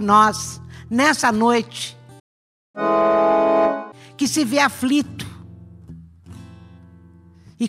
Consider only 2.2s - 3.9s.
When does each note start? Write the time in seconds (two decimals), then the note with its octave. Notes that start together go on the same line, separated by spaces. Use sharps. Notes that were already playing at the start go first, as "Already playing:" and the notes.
2.77 E3 G#3 A3 C#4 D#5 F#5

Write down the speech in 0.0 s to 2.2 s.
nós nessa noite